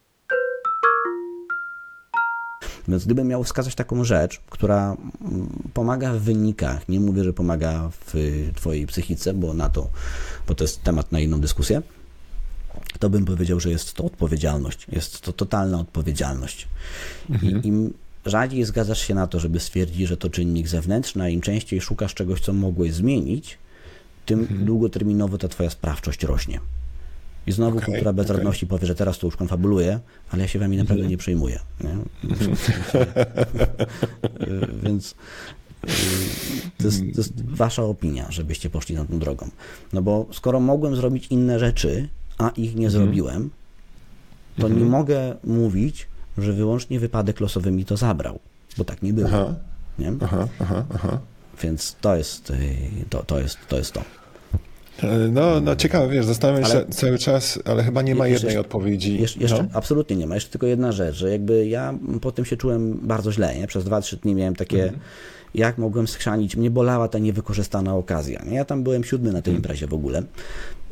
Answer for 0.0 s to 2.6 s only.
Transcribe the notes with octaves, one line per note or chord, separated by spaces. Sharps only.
B4 C5 G6
E6
A#4 C#6 D6 E6 F6 G#6
F4
F6
A#5 F6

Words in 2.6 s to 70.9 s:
Więc gdybym miał wskazać taką rzecz, która mm, pomaga w wynikach, nie mówię, że pomaga w Twojej psychice, bo na to, bo to jest temat na inną dyskusję, to bym powiedział, że jest to odpowiedzialność. Jest to totalna odpowiedzialność. I im rzadziej zgadzasz się na to, żeby stwierdzić, że to czynnik zewnętrzny, a im częściej szukasz czegoś, co mogłeś zmienić, tym długoterminowo ta twoja sprawczość rośnie. I znowu Okej, kultura bezradności powie, że teraz to już konfabuluję, ale ja się wami naprawdę nie przejmuję. Nie? Y, Więc y, to jest, to jest wasza opinia, żebyście poszli na tą drogą. No bo skoro mogłem zrobić inne rzeczy, a ich nie zrobiłem, to nie mogę mówić, że wyłącznie wypadek losowy mi to zabrał, bo tak nie było. Aha, Nie? aha, aha, aha. Więc to jest, y, to, to jest to. Jest to. No, no ciekawe, wiesz, zastanawiam się ale, cały czas, ale chyba nie ma jednej odpowiedzi. Jeszcze, jeszcze no? absolutnie nie ma. Jeszcze tylko jedna rzecz, że jakby ja po tym się czułem bardzo źle, nie? Przez 2-3 dni miałem takie, mhm. jak mogłem schrzanić, mnie bolała ta niewykorzystana okazja. Nie? Ja tam byłem siódmy na tej mhm. imprezie w ogóle.